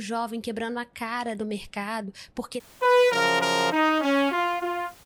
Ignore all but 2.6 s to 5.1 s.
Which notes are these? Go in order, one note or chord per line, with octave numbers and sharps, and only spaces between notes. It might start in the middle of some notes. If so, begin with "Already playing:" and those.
B4
F#2 C#3 F3 A#4
A#4
D#4
C#4
F4
F4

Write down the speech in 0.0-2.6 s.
jovem quebrando a cara do mercado porque